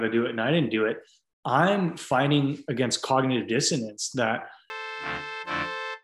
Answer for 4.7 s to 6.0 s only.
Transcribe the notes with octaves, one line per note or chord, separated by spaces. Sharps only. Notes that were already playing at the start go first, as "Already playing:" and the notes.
Already playing: A4 C5
D2 C3 F3 A3
F2 D3 A3 E4 A4 C5